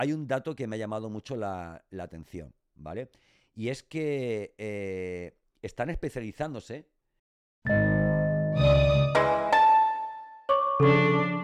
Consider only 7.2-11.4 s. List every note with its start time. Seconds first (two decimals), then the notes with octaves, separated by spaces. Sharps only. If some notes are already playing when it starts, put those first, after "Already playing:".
7.67 G#1 D#5 A6
8.55 C#2 D5 D#6
9.15 E3 G#3 E4
9.52 A5
10.49 C#5 C#6 D6
10.80 C#3 F3 D4 A4 C#6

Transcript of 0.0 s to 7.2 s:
hay un dato que me ha llamado mucho la, la atención, ¿vale? Y es que eh, están especializándose,